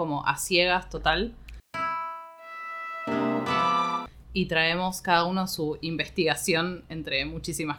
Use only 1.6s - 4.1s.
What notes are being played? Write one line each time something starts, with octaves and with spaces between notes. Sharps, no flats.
E4
E5
C3 G#3 A#3 D4
F3 B3 E5 F#5 A5 B5 D6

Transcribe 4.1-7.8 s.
y traemos cada uno su investigación entre muchísimas